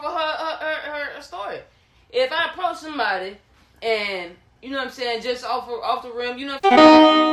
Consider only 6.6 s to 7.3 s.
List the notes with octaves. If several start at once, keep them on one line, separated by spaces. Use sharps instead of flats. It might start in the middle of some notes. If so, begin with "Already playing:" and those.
G4
B3
D#4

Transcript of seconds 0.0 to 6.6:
of her her, her, her story, if I approach somebody and you know what I'm saying, just off of, off the rim, you know what